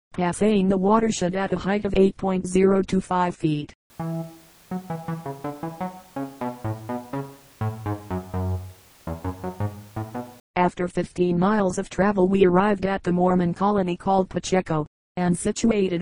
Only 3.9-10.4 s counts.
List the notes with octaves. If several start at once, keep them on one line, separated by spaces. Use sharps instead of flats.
E3
F#3
E3
E3
C#3
D3
E3
F#3
C#3
B2
A2
B2
C#3
A2
G#2
F#2
F#2
E2
F#2
F#2
G#2
A2
B2